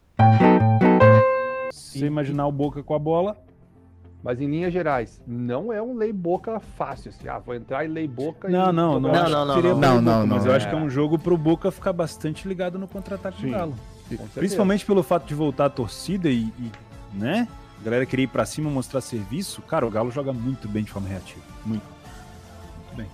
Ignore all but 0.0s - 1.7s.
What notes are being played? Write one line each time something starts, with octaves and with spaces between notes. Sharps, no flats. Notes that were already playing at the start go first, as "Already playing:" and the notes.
A2 G5
F#3 B3 D#4 A4
A2
F#3 B3 D#4 A4
A2 C5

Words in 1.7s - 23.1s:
Se você imaginar o Boca com a bola, mas em linhas gerais, não é um lei boca fácil, assim, ah, vou entrar e lei boca não, e... Não, não, não, não, não, não, não, não, Mas eu acho que é um jogo pro Boca ficar bastante ligado no contra-ataque do Galo. Principalmente pelo fato de voltar a torcida e, e, né, a galera querer ir pra cima mostrar serviço, cara, o Galo joga muito bem de forma reativa, muito. muito bem.